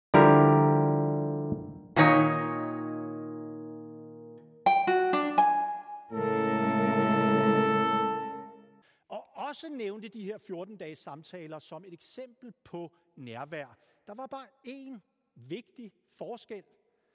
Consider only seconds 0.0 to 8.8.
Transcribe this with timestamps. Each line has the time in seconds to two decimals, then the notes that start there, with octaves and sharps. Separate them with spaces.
0.14 D3 F3 G3 E4 G4 A#4
1.96 A#2 D#3 D#4 C#5
4.66 G5
4.87 F#4
5.13 D4
5.38 G#5
6.11 A2 C#3 G#3 A4 A#4